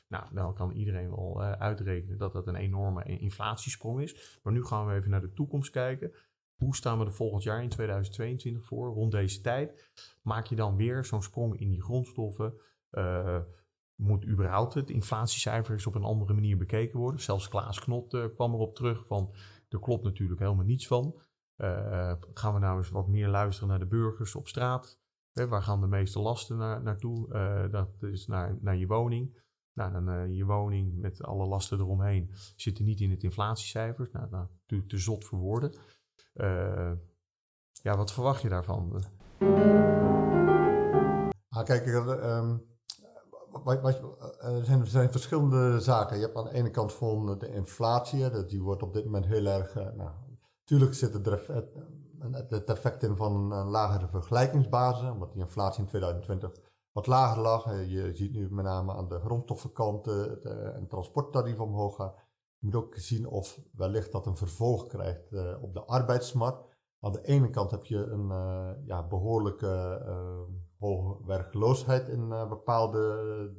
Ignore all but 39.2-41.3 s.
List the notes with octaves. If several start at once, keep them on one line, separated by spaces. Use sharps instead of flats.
G2 D#3 G3
G#3
G2 D#3 G#3
C2 C3 D#3
F2 D#3 F4
G4
G2 D#3 G#4
C#2 C3 D#3 G4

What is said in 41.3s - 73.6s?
Ah, kijk, wat, wat, er, zijn, er zijn verschillende zaken. Je hebt aan de ene kant van de inflatie, die wordt op dit moment heel erg. nou, natuurlijk zit er het effect in van een lagere vergelijkingsbasis, omdat die inflatie in 2020 wat lager lag. Eh, je ziet nu met name aan de grondstoffenkant het, en transporttarief omhoog gaan. Je moet ook zien of wellicht dat een vervolg krijgt op de arbeidsmarkt. Aan de ene kant heb je een uh, ja, behoorlijke uh, hoge werkloosheid in bepaalde